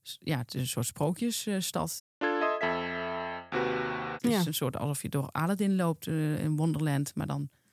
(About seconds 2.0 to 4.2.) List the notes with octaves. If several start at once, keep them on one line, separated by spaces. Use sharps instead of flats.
D4 F4 A4 G#6
A4 D#5 E5 C6 D#6
F2 A4 E5 B6
D#2 C3 F#4 B4